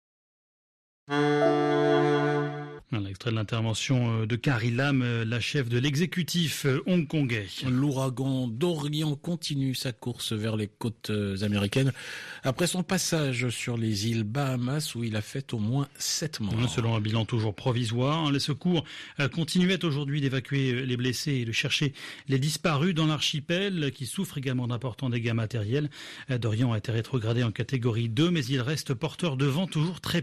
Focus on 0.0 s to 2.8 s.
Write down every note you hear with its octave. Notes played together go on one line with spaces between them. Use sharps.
D3
F4 E5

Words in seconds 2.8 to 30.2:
L'extrait de l'intervention euh, de Carrie Lam, euh, la chef de l'exécutif euh, hongkongais. L'ouragan Dorian continue sa course vers les côtes américaines après son passage sur les îles Bahamas où il a fait au moins sept morts. Selon un bilan toujours provisoire, les secours continuaient aujourd'hui d'évacuer les blessés et de chercher les disparus dans l'archipel qui souffre également d'importants dégâts matériels. Dorian a été rétrogradé en catégorie 2 mais il reste porteur de vent toujours très